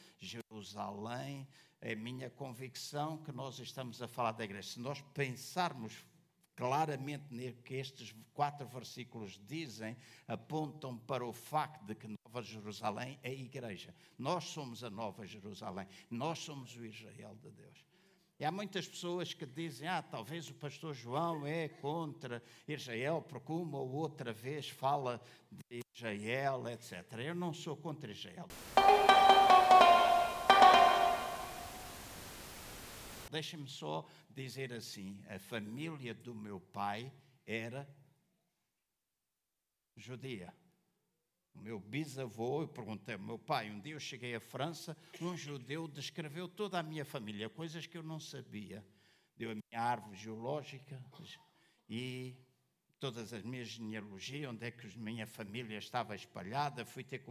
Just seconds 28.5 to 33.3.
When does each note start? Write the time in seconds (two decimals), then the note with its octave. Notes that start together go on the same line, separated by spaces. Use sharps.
28.77 G4
28.88 G#4
29.09 G4
29.29 G4
29.50 F#4
29.71 F#4
29.81 F4
30.50 G4
30.62 F#4
30.74 F4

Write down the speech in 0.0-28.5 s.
Jerusalém, é minha convicção que nós estamos a falar da igreja. Se nós pensarmos claramente no que estes quatro versículos dizem, apontam para o facto de que Nova Jerusalém é a igreja. Nós somos a Nova Jerusalém. Nós somos o Israel de Deus. E há muitas pessoas que dizem: ah, talvez o pastor João é contra Israel, porque uma ou outra vez fala de Israel, etc. Eu não sou contra Israel.